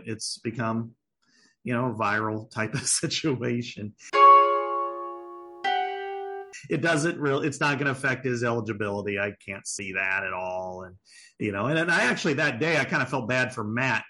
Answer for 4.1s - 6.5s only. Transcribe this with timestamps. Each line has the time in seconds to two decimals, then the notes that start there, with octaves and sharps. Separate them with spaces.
4.13 F4 G#4 C#5 C#6
5.64 G4 F#5